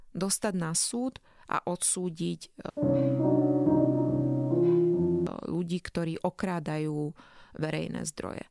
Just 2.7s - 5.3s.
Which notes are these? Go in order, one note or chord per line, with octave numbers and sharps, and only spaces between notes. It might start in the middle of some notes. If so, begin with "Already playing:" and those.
D4
C2 C#4
D#4
F#3 D4
C2 D#4
D4
D#4
C2
E3 F4
F2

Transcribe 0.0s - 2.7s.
dostať na súd a odsúdiť e,